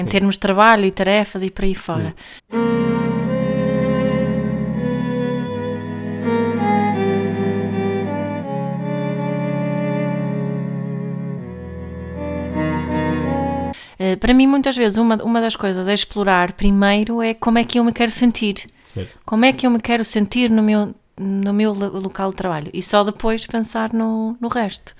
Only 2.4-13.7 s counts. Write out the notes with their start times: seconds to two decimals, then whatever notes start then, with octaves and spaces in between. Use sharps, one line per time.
2.52 D2 C#3 F3 G#3 A#3 C4 A#4
3.27 C4 C5
4.75 B3 B4
5.49 G#2 E3 G#3 B3
6.23 A#3 A#4
6.60 G#3 G#4
6.97 G3 G4
7.35 G3 G4
7.72 G3 G4
8.08 D4
8.46 C#3 F3 G#3 C#4
8.83 D4
9.20 D4
11.42 E2 B2 F#3 B3
12.16 D4
12.53 D#3 D#4
12.90 D#3 D#4
13.27 C#4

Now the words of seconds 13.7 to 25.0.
Eh, para mim, muitas vezes, uma, uma das coisas a explorar primeiro é como é que eu me quero sentir. Certo? Como é que eu me quero sentir no meu, no meu lo- local de trabalho? E só depois pensar no, no resto.